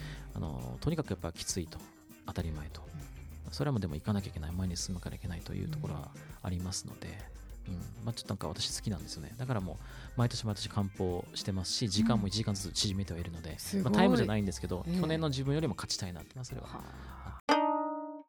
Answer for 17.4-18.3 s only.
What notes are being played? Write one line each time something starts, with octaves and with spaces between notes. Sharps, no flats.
D4 D#4